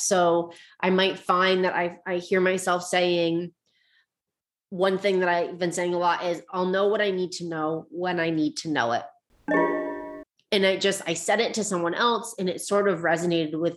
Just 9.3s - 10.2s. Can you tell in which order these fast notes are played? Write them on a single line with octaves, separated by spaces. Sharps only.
D4 D#5 G4 F4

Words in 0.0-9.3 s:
So I might find that I I hear myself saying, one thing that I've been saying a lot is I'll know what I need to know when I need to know it.